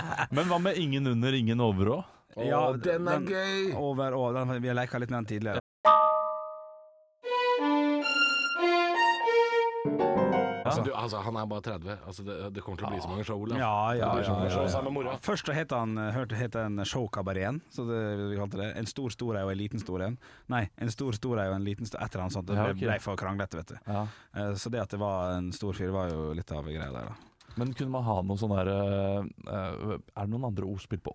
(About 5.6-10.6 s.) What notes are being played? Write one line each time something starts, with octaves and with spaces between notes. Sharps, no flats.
D#5 A5 B5 D6 D#6
B4
D4
F6
F4
A#5
A#4
D3 A3
A#3 F#4 C#5 G5 A5
G#1 F#3 G3 C5
A#4 C5 F5 F#5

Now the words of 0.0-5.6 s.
Men hva med ingen under, ingen over òg? Ja, Å, den er gøy! Over, over, den, vi har leka litt med den tidligere.